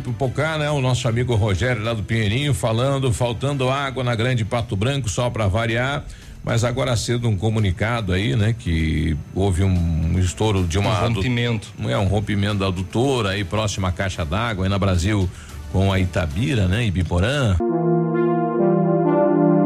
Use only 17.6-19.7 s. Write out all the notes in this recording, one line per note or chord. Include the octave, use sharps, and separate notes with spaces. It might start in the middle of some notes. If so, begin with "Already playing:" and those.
Already playing: A#3 F4
E3
F4
G3
D4
G3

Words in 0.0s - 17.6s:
pro Pocá, né? O nosso amigo Rogério lá do Pinheirinho falando, faltando água na Grande Pato Branco, só para variar. Mas agora cedo um comunicado aí, né? Que houve um estouro de uma. Um rompimento. É, um rompimento da adutora aí próxima à caixa d'água aí na Brasil com a Itabira, né? Ibiporã,